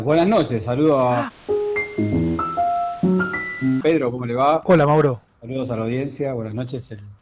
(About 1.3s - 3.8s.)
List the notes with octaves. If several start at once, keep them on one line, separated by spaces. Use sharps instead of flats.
G#4
C7
G#2
E2
E6
F5
F#3
F6
B6
C3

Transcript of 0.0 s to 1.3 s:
Buenas noches, saludos a Ah.